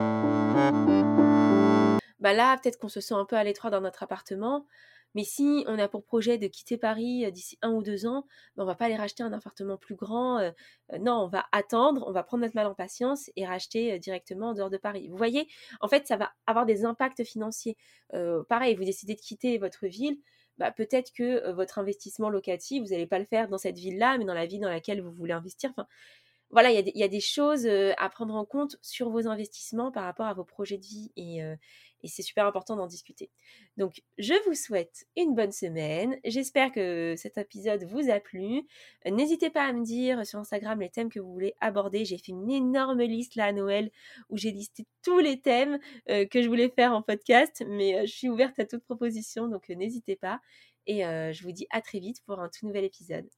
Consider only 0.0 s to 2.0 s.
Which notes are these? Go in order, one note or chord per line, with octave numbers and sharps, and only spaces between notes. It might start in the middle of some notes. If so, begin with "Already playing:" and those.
Already playing: A2 A3 D5
D4
C#3 D4
A2
G2 D4
A2
D4
G3
G3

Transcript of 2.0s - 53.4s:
bah là, peut-être qu'on se sent un peu à l'étroit dans notre appartement, mais si on a pour projet de quitter Paris euh, d'ici un ou deux ans, ben on va pas aller racheter un appartement plus grand. Euh, euh, non, on va attendre, on va prendre notre mal en patience et racheter directement en dehors de Paris. Vous voyez, en fait, ça va avoir des impacts financiers. pareil, vous décidez de quitter votre ville. Bah, peut-être que votre investissement locatif, vous n'allez pas le faire dans cette ville-là, mais dans la ville dans laquelle vous voulez investir. Voilà, il y, a des choses à prendre en compte sur vos investissements par rapport à vos projets de vie et, c'est super important d'en discuter. Donc, je vous souhaite une bonne semaine. J'espère que cet épisode vous a plu. N'hésitez pas à me dire sur Instagram les thèmes que vous voulez aborder. J'ai fait une énorme liste là à Noël où j'ai listé tous les thèmes que je voulais faire en podcast, mais je suis ouverte à toute proposition, donc n'hésitez pas. Et je vous dis à très vite pour un tout nouvel épisode.